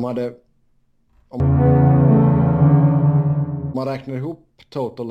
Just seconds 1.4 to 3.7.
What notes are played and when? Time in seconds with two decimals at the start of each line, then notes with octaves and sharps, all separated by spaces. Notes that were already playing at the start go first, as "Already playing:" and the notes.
Already playing: E2 C#3
1.60 B3
2.07 A3
2.54 D3
3.01 D3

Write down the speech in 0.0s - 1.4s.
hade, om